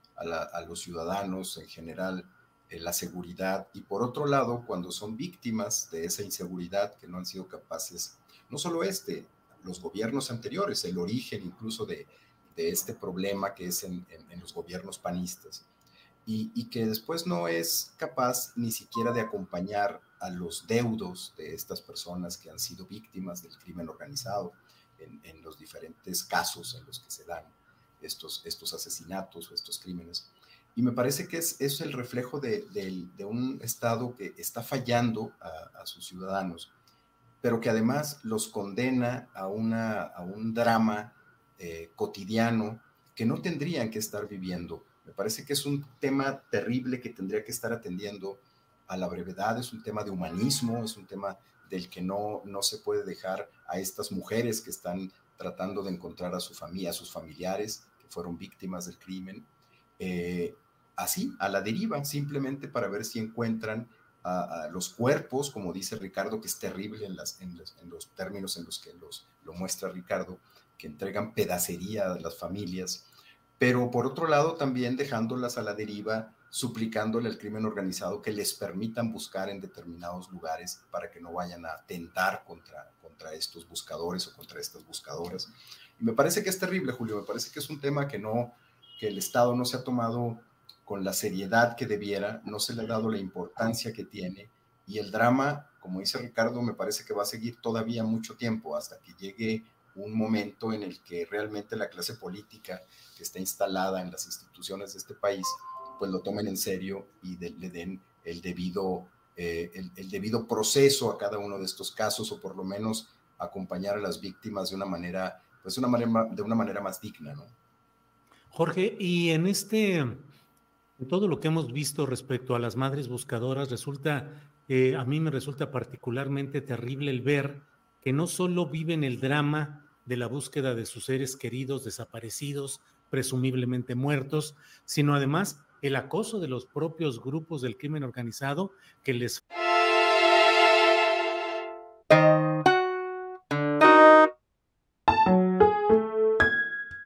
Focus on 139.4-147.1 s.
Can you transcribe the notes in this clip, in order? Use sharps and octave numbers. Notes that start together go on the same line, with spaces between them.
F4 G4 A4 E5 F5
D#3 C5 D#5
F#4 F#5
D3
D#4 F#4 A#4 D#5
A5
F#3
G#4
A3
G#6